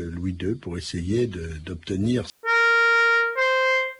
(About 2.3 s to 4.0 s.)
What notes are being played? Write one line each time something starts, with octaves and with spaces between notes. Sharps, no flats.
A#4
C5